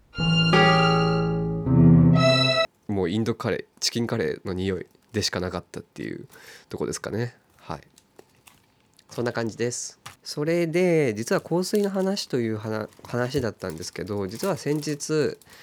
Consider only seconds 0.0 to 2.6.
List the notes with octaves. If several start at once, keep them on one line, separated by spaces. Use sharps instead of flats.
A1 E3 F6
G4 G#4 C#5
E2 C3
E5 E6